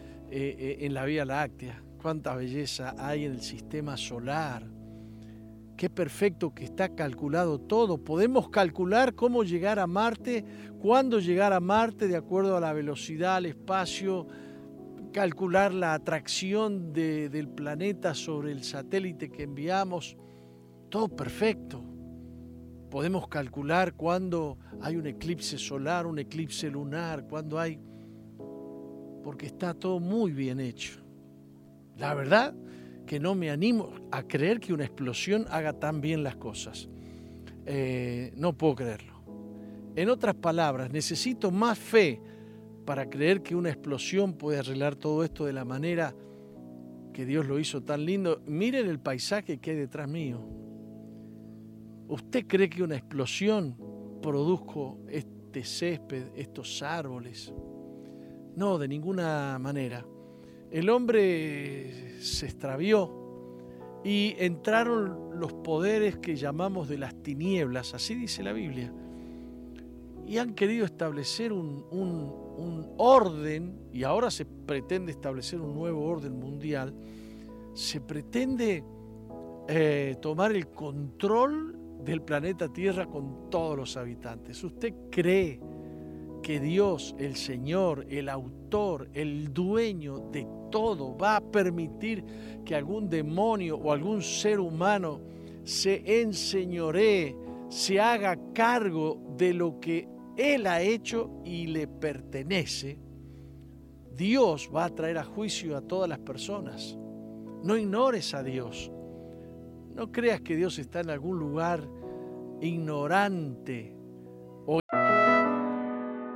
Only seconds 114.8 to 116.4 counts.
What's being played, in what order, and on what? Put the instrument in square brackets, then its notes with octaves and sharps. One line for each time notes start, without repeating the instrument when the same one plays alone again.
[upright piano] B2 [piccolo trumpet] E5
[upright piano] G#3
B3
D4